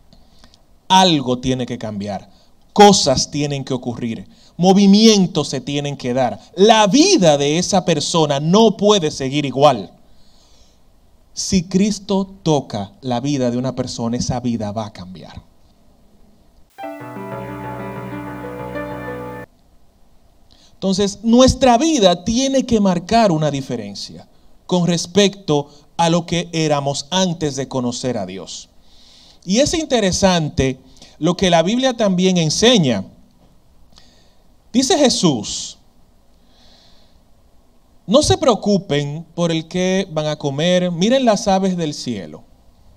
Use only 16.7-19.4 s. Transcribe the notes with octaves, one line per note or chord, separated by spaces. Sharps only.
G5
D4 E5
B2
G3
B1
D4
B2
G3
B1
D4
B2
B3
B1
D4 D5
B2
B3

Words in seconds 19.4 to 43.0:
Entonces, nuestra vida tiene que marcar una diferencia con respecto a lo que éramos antes de conocer a Dios. Y es interesante lo que la Biblia también enseña. Dice Jesús, no se preocupen por el que van a comer, miren las aves del cielo